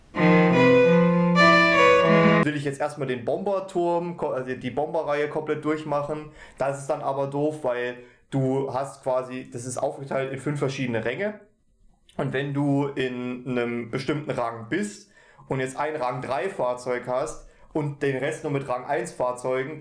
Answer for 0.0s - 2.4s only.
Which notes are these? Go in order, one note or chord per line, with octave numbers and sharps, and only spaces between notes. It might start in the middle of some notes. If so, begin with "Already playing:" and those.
D#3 F3
C3 B4
F3
E4 D5
B4 C#5
E3 G#3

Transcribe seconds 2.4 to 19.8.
Will ich jetzt erstmal den Bomberturm, also die Bomberreihe komplett durchmachen? Das ist dann aber doof, weil du hast quasi, das ist aufgeteilt in fünf verschiedene Ränge. Und wenn du in einem bestimmten Rang bist und jetzt ein Rang 3 Fahrzeug hast und den Rest nur mit Rang 1 Fahrzeugen,